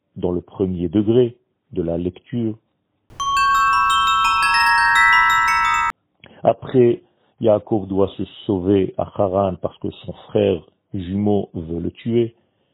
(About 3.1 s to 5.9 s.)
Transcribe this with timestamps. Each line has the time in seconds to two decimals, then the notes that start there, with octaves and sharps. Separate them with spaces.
3.20 C#6
3.37 G6 E7
3.55 E6
3.73 B5
3.90 E6 G7
4.07 E6 E7
4.24 A#5 D#7
4.42 A#5 G#6
4.54 A#6
4.60 A#5
4.66 G#6
4.78 G6
4.95 E6 B6
5.13 B5
5.30 E6
5.48 A#5 C#7
5.65 D#6
5.74 E7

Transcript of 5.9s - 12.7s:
Après, Yaakov doit se sauver à Haran parce que son frère jumeau veut le tuer.